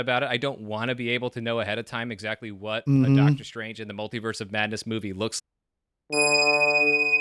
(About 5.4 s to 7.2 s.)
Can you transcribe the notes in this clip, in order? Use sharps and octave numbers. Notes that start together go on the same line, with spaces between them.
D3 D#7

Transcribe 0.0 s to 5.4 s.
about it. I don't want to be able to know ahead of time exactly what Mhm. a Doctor Strange and the Multiverse of Madness movie looks